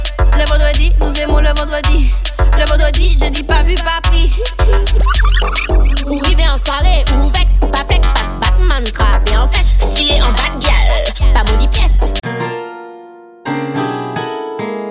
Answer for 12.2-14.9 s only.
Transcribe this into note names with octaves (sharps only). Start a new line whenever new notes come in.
B2 F#3 A#3
F4 A#4 D5 F5 A5
C#3 A#3 C4 D4 C5 A#5
B2 F#3 D4 E4 G4 G#4
E4 A4 A#4 D#5 F#5 G#5
G#3 A#3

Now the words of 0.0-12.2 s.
Le vendredi, nous aimons le vendredi. Le vendredi, j'ai dit pas vu, pas pris. Ou rive en soirée, ou vex, ou pas flex, passe Batman, et en fesse. Stylé en bad gal, pas molly pièce,